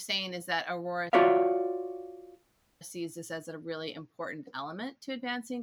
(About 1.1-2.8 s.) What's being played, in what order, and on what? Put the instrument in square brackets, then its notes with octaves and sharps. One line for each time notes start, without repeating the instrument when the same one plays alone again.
[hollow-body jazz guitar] F4 F#4 C#5 D5 E5 F5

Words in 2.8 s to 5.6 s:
sees this as a really important element to advancing